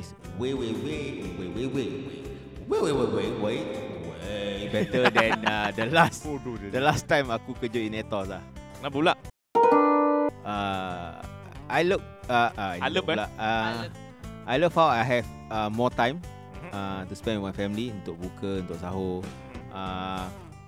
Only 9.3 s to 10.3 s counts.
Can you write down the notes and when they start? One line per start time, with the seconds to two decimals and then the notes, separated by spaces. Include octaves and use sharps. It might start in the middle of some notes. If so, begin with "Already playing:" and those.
9.55 A#4
9.63 B4
9.71 D4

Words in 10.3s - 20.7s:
Uh, I look uh, uh, I, I love pula. Uh, I love how I have uh, More time uh, To spend with my family Untuk buka Untuk sahur uh,